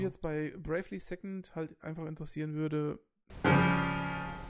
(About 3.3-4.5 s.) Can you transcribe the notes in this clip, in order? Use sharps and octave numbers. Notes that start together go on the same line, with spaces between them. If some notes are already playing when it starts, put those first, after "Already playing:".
C#3 F3 G3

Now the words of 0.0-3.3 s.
mich jetzt bei Bravely Second halt einfach interessieren würde,